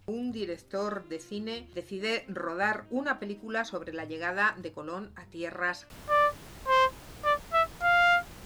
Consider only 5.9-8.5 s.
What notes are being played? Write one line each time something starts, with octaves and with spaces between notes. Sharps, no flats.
D5
C5
D5
E5
F5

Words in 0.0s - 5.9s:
Un director de cine decide rodar una película sobre la llegada de Colón a tierras